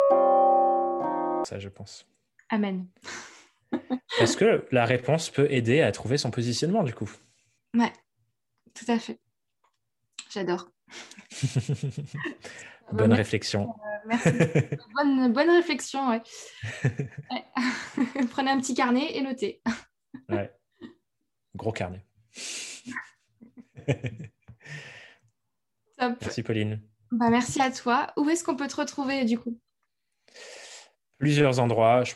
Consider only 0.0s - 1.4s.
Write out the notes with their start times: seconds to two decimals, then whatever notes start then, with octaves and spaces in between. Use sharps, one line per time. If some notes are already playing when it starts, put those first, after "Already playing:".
Already playing: C#5 D#5
0.10 G3 C4 F4
1.00 F3 C4 D#4